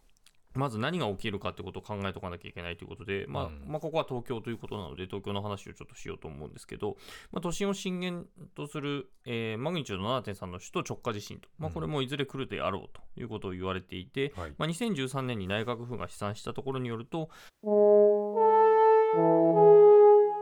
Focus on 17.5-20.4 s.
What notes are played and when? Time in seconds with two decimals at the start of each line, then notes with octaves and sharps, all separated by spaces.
17.66 G#3
18.36 A4
19.16 E3
19.54 G#4